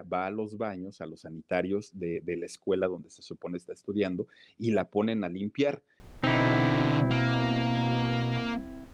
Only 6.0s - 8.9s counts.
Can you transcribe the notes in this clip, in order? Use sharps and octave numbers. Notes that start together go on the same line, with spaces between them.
B2 D3 C4 D#4 E4
A#3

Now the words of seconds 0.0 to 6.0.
va a los baños, a los sanitarios de, de, la escuela donde se supone está estudiando y la ponen a limpiar.